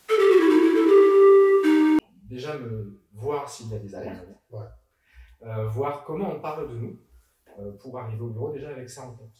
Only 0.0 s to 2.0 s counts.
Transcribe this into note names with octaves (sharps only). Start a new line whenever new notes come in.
A4
G4
F#4
E4
D#4
E4
A4
G4
D#4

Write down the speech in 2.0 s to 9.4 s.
déjà me voir s'il y a des alertes, Ouais. Euh, voir comment on parle de nous euh, pour arriver au bureau déjà avec ça en tête.